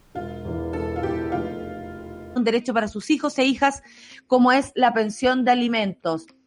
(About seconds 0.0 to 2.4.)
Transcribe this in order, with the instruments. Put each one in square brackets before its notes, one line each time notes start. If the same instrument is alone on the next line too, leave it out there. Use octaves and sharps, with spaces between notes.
[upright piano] E1 [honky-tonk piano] F4
[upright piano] E2 E3
[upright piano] E1 [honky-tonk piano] A4
[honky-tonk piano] F4
[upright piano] E2 E3 [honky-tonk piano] G4
[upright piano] F1 [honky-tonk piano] F4